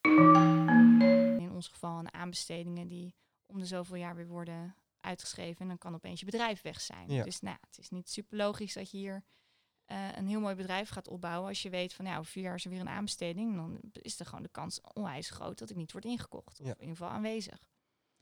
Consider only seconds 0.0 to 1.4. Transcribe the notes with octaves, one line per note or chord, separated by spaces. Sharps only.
D#4
E3
G5
A#3
C#5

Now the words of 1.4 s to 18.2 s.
in ons geval aan aanbestedingen die om de zoveel jaar weer worden uitgeschreven. En dan kan opeens je bedrijf weg zijn. Ja. Dus nou, het is niet super logisch dat je hier eh, een heel mooi bedrijf gaat opbouwen. Als je weet van nou, vier jaar is er weer een aanbesteding. Dan is er gewoon de kans onwijs groot dat ik niet word ingekocht. Of Ja. in ieder geval aanwezig.